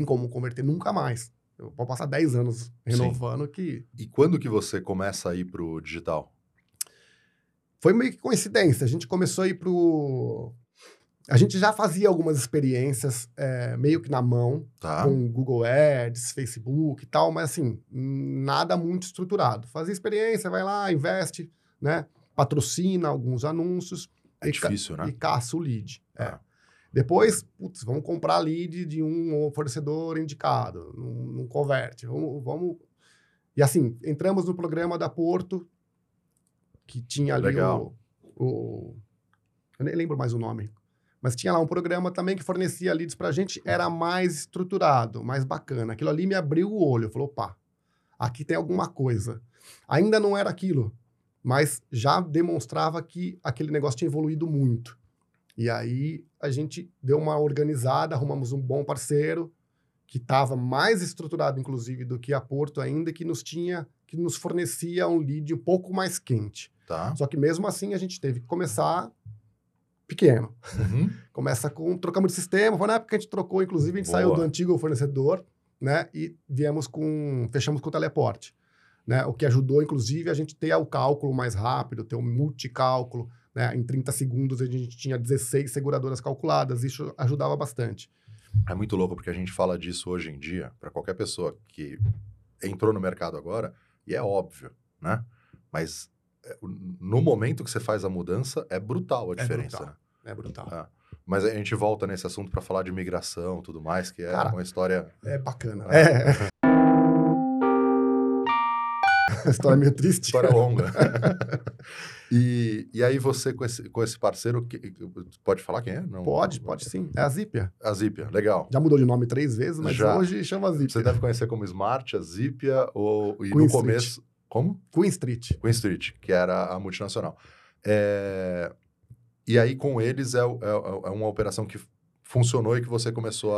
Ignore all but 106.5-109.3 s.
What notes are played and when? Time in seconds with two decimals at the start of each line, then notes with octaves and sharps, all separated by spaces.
106.63 D#3 E3 C4 E4
107.61 G4 A#4
108.47 A#5 D6
109.03 G5 F#6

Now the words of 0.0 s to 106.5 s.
como converter nunca mais. Eu vou passar 10 anos renovando que... E quando que você começa a ir pro digital? Foi meio que coincidência. A gente começou a ir pro... A gente já fazia algumas experiências é, meio que na mão, Tá? com Google Ads, Facebook e tal, mas assim, nada muito estruturado. Fazia experiência, vai lá, investe, né? Patrocina alguns anúncios É e difícil, né? e caça o lead. É. Ah. Depois, putz, vamos comprar lead de um fornecedor indicado, não, não converte. Vamos, vamos. E assim, entramos no programa da Porto, que tinha ali Legal. o, o. Eu nem lembro mais o nome. Mas tinha lá um programa também que fornecia leads pra gente, era mais estruturado, mais bacana. Aquilo ali me abriu o olho. Falou, opa, aqui tem alguma coisa. Ainda não era aquilo, mas já demonstrava que aquele negócio tinha evoluído muito. E aí a gente deu uma organizada, arrumamos um bom parceiro que estava mais estruturado, inclusive, do que a Porto ainda, que nos tinha, que nos fornecia um lead um pouco mais quente. Tá. Só que mesmo assim a gente teve que começar pequeno. Uhum. Começa com trocamos de sistema. Foi na época que a gente trocou, inclusive, a gente Boa. saiu do antigo fornecedor, né? E viemos com. fechamos com o teleporte. Né? O que ajudou, inclusive, a gente ter o cálculo mais rápido, ter o multicálculo. Né? Em 30 segundos a gente tinha 16 seguradoras calculadas, isso ajudava bastante. É muito louco porque a gente fala disso hoje em dia para qualquer pessoa que entrou no mercado agora e é óbvio, né? Mas é, no momento que você faz a mudança é brutal a É diferença. brutal. né? É brutal. Ah, Mas a gente volta nesse assunto para falar de migração, e tudo mais, que é Cara, uma história É bacana. É,